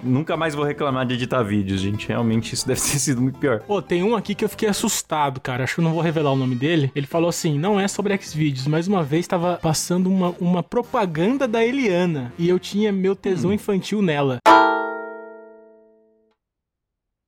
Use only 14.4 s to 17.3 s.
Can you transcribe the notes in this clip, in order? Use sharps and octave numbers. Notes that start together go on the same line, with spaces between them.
A3 E4 G4 A#4